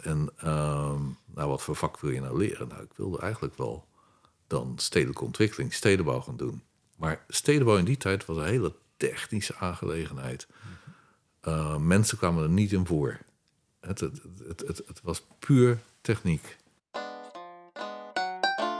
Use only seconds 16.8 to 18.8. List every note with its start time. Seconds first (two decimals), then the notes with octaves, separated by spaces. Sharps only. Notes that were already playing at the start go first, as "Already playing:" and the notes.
16.94 G#3 B3 D4
17.35 F3
17.76 G#3 B3 D4
18.16 F#3 F#5
18.43 G5
18.58 A3 D4 F4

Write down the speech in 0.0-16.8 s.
En ehm, nou, wat voor vak wil je nou leren? Nou, ik wilde eigenlijk wel dan stedelijke ontwikkeling, stedenbouw gaan doen. Maar stedenbouw in die tijd was een hele technische aangelegenheid. Eh, mensen kwamen er niet in voor. Het, het, het, het, het was puur techniek.